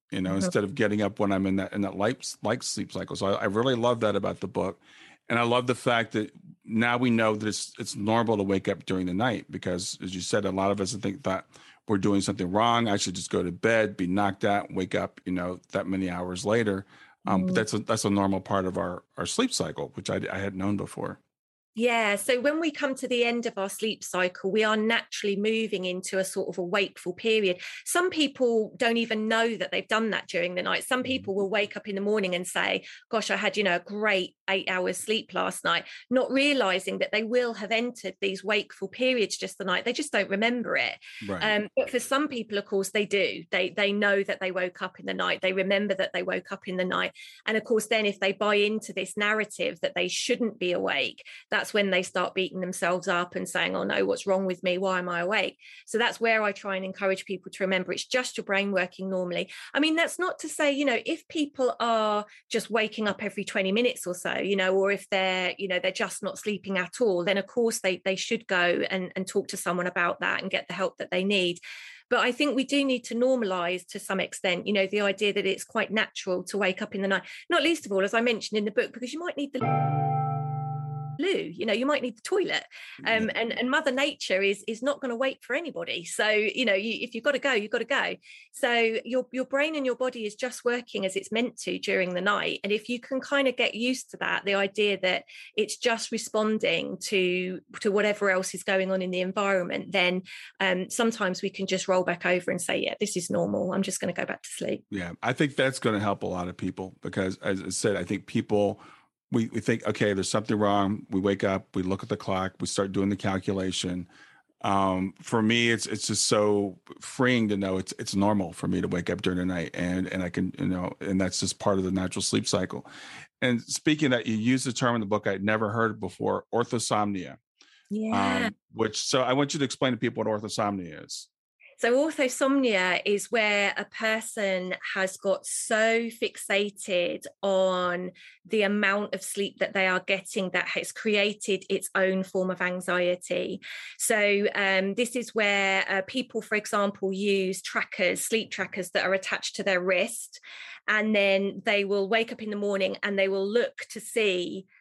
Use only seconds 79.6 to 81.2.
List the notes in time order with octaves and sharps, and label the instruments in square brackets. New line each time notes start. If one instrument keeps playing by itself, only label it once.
[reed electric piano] B2 D3 [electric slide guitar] A4 F5 G5